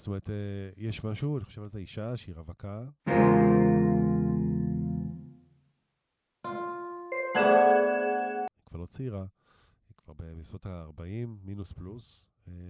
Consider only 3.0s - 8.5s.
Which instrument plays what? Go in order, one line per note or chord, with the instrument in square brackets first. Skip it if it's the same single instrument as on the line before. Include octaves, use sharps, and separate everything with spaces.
[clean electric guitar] E2 C#3 G#3 F4 A#4 C5
[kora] F4
[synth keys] C5
[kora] A3 B3 D4 [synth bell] G#4 C5 [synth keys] F#5 G#6 E7